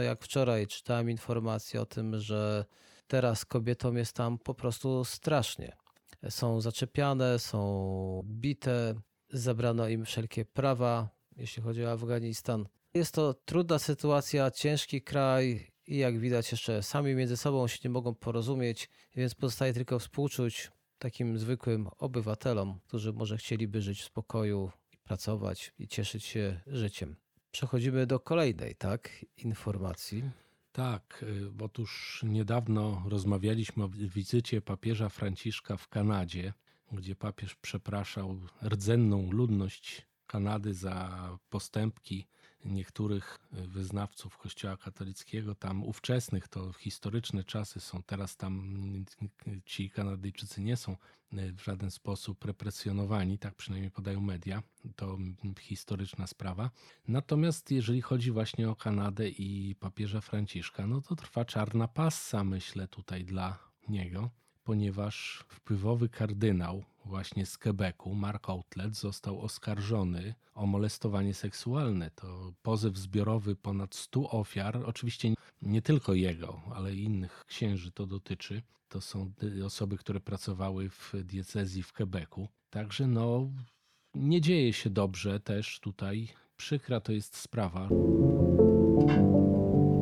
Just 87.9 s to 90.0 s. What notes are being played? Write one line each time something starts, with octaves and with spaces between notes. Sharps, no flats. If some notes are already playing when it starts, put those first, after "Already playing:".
Already playing: F2 C#3 A3
E3
C#3
F2
A3
E3
D3
G2
D4
G3
D3